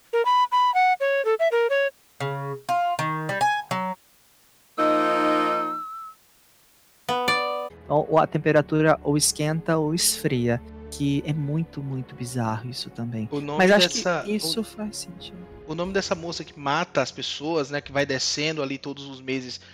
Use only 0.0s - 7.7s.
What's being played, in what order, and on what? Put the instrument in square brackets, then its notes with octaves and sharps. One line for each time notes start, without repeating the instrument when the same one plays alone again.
[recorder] A#4
B5
B5
F#5
C#5
A4
E5
A#4
C#5
[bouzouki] C#3
F4
D#3
G3
G#5
F#3
[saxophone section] F3 A#3 D#4 [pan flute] E6
[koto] B3
D5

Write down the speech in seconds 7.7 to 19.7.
Então, ou a temperatura ou esquenta ou esfria. Que é muito, muito bizarro isso também. Mas acho dessa, que isso o, faz sentido. O nome dessa moça que mata as pessoas, né? Que vai descendo ali todos os meses